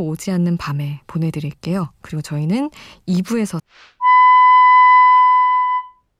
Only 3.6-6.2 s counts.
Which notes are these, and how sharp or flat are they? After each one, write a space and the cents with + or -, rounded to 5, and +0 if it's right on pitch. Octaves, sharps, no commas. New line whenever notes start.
B5 +25